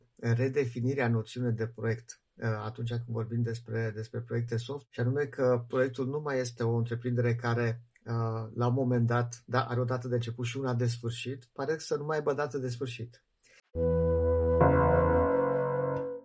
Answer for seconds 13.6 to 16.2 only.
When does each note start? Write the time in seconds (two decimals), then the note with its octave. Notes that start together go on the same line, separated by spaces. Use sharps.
13.75 E2 B4
14.61 F#1